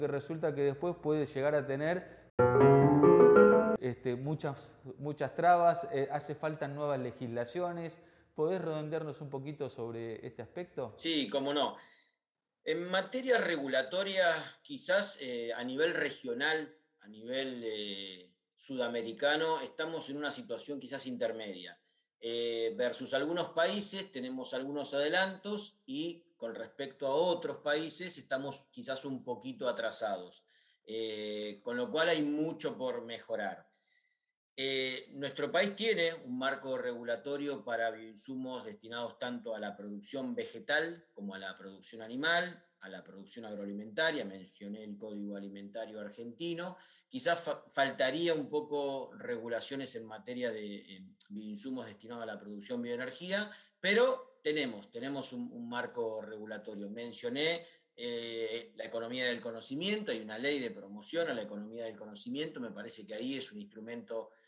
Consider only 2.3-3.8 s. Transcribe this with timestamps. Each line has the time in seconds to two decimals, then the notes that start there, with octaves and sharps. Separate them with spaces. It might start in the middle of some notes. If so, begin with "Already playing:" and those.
2.39 B2 B4
2.55 G#4
2.60 C#3
2.71 G#4
2.82 D3
2.87 D4
3.03 F3 G#4
3.20 B3 G#4
3.36 G#3 B4
3.52 A3 B4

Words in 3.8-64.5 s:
este, muchas, muchas trabas, eh, hace falta nuevas legislaciones. ¿Podés redondearnos un poquito sobre este aspecto? Sí, cómo no. En materia regulatoria, quizás eh, a nivel regional, a nivel eh, sudamericano, estamos en una situación quizás intermedia. versus algunos países tenemos algunos adelantos y con respecto a otros países estamos quizás un poquito atrasados, eh, con lo cual hay mucho por mejorar. Eh, nuestro país tiene un marco regulatorio para bioinsumos destinados tanto a la producción vegetal como a la producción animal, a la producción agroalimentaria, mencioné el Código Alimentario Argentino, quizás faltaría un poco regulaciones en materia de eh, bioinsumos destinados a la producción bioenergía, pero tenemos, tenemos un, marco regulatorio. Mencioné eh, la economía del conocimiento, hay una ley de promoción a la economía del conocimiento, me parece que ahí es un instrumento